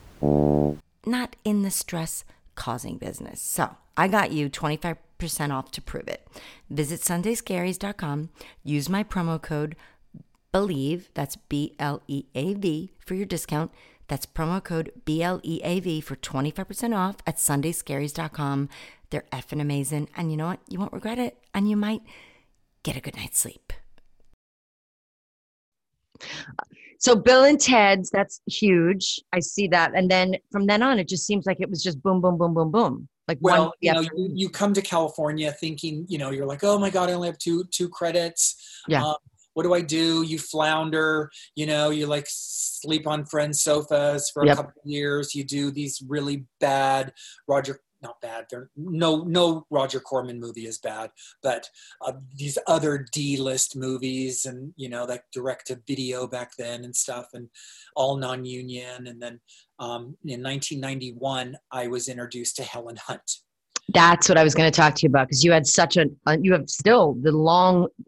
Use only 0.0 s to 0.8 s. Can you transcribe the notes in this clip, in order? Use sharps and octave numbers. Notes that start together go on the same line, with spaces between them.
D2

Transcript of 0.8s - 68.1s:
not in the stress causing business. So I got you 25% off to prove it. Visit sundayscaries.com, use my promo code BLEAV, that's B L E A V, for your discount. That's promo code B L E A V for 25% off at sundayscaries.com. They're effing amazing. And you know what? You won't regret it. And you might get a good night's sleep. So Bill and Ted's, that's huge. I see that. And then from then on, it just seems like it was just boom, boom, boom, boom, boom. Like Well, you know, you, you come to California thinking, you know, you're like, oh my God, I only have two two credits. Yeah. Um, what do I do? You flounder, you know, you like sleep on friends' sofas for a Yep. couple of years. You do these really bad Roger, not bad. They're no no Roger Corman movie is bad, but uh, these other D-list movies and you know like direct to video back then and stuff, and all non-union. And then um, in 1991, I was introduced to Helen Hunt. That's what I was going to talk to you about because you had such a, uh, you have still the long,